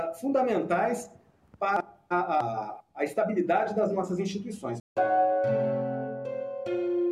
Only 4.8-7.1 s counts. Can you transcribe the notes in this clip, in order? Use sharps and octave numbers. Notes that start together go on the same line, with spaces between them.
D#4 G#4 C#5 F#5
C3 A3
C5
F4